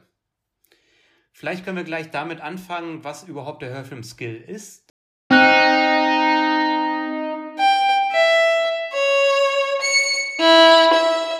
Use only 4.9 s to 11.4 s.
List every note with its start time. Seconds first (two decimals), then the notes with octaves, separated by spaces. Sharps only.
5.31 C4 D#4 F#6
7.59 G5
8.12 E5
8.93 C#5
9.82 C#7
10.40 E4
10.94 E5